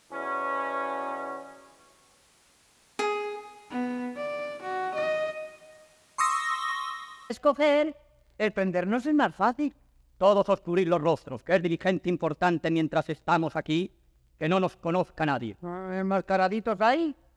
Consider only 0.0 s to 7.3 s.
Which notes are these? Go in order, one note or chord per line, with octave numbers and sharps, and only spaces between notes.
E2 B2 C#4
G#4
B3
D5
F#4
D#5
C6 C#6 D#6 E6 A#6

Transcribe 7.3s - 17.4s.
escoger, el prendernos es más fácil. Todos oscurrid los rostros, que es dirigente importante mientras estamos aquí, que no nos conozca nadie. Ah, ¿Enmascaraditos ahí?